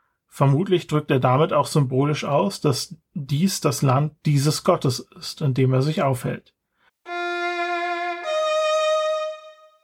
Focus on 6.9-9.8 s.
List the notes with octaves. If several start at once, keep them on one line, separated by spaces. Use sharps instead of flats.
F4
D#5